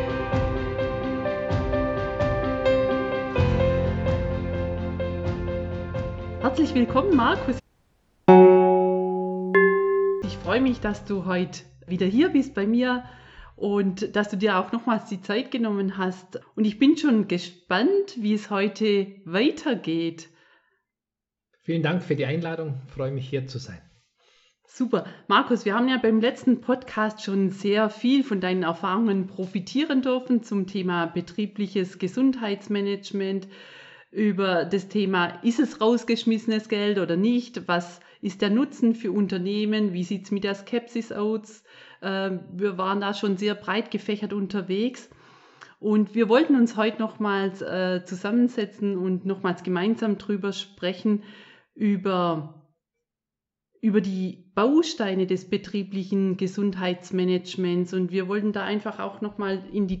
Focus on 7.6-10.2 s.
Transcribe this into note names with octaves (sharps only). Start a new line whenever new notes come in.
F#3 G#5
G4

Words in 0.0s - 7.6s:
Herzlich willkommen, Markus.